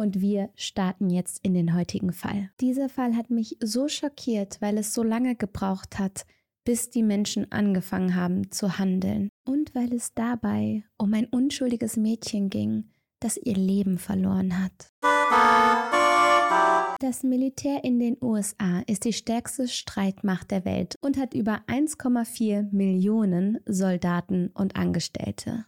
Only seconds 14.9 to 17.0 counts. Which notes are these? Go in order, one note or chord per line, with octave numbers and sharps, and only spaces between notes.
D4 B4
A#3 B3 A4
D4 F4 D5 C#6
F#3 E4 G4